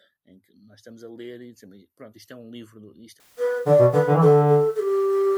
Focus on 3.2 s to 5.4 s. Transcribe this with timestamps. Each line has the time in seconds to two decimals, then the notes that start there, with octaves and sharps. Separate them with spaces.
3.39 B4
3.66 D3 D5
3.79 B2
3.93 D3 B4
4.07 D3
4.15 E3
4.22 D3 A4
4.49 A4
4.76 A4
4.79 G4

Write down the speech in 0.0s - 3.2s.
em que nós estamos a ler e dizemos, pronto, isto é um livro do, isto